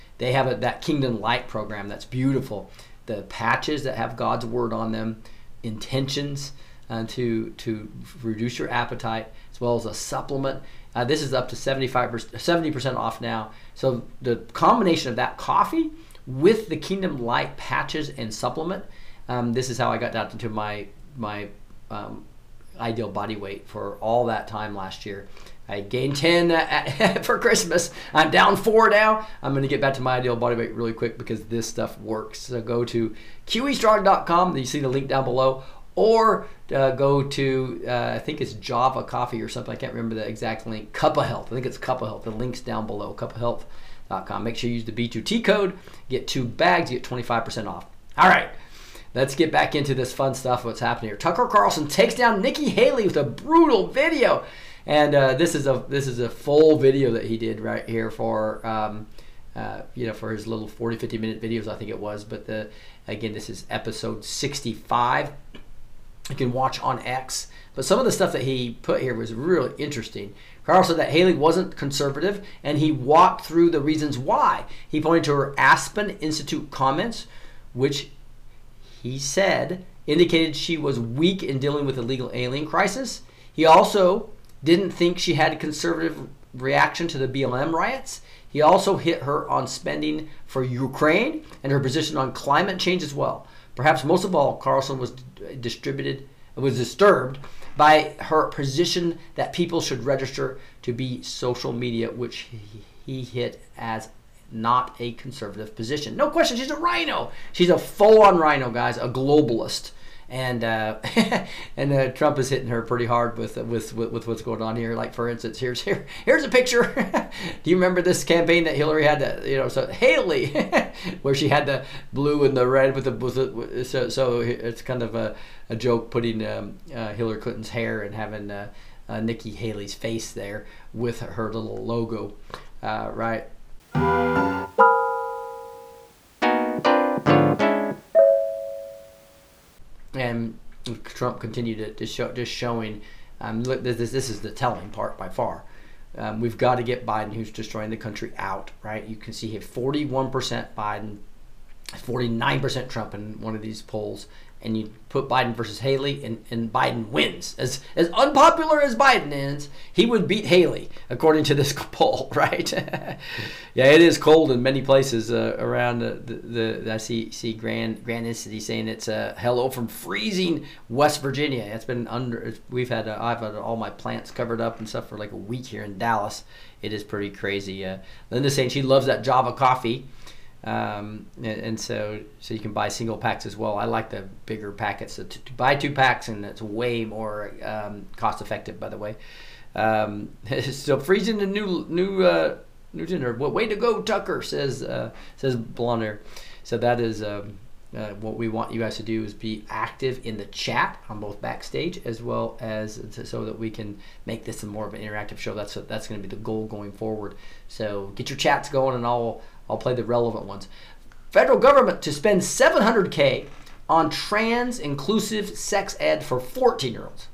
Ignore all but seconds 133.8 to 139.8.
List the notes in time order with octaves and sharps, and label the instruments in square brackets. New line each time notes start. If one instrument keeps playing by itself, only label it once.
[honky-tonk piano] E2 [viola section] G4 B4 F5
[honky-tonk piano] F#2 A5 F6
[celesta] A#4 C5 G#5 B5 D#6 F6
[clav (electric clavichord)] A#3 B3 D#4 F#4 A#4 G#5
C4 D4 F4 A#4 B4 D5
G#2 D3 F3 B3 F4 C#5
G#3 C#4 D4 E4 E5
[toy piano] C#5 E5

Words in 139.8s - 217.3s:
And Trump continued to, to show just showing. Um, look, this, this is the telling part by far. Um, we've got to get Biden, who's destroying the country, out, right? You can see here 41% Biden, 49% Trump in one of these polls, and you put Biden versus Haley, and, and Biden wins. As as unpopular as Biden is, he would beat Haley, according to this poll, right? yeah, it is cold in many places uh, around the, the, the, I see see Grand Grand saying it's uh, hello from freezing West Virginia. It's been under. We've had uh, I've had all my plants covered up and stuff for like a week here in Dallas. It is pretty crazy. Uh, Linda saying she loves that Java coffee. Um, and, and, so so you can buy single packs as well. I like the bigger packets. So to, to buy two packs and it's way more um, cost effective. By the way, um, so freezing the new new uh, new dinner. Well, way to go, Tucker says uh, says Blunner. So that is. Um, uh, what we want you guys to do is be active in the chat on both backstage as well as so that we can make this a more of an interactive show. That's that's going to be the goal going forward. So get your chats going, and I'll I'll play the relevant ones. Federal government to spend 700k on trans inclusive sex ed for 14 year olds.